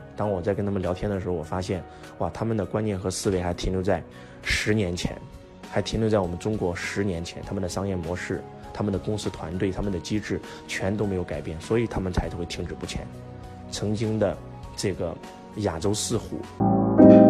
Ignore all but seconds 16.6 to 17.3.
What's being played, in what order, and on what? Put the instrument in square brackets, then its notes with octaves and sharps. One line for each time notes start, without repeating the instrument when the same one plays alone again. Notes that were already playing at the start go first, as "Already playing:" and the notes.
Already playing: [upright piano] A1 A2 G3
A2 G3 C4 D#4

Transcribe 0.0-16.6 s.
当我在跟他们聊天的时候，我发现，哇，他们的观念和思维还停留在十年前，还停留在我们中国十年前，他们的商业模式、他们的公司团队、他们的机制全都没有改变，所以他们才会停止不前。曾经的这个亚洲四虎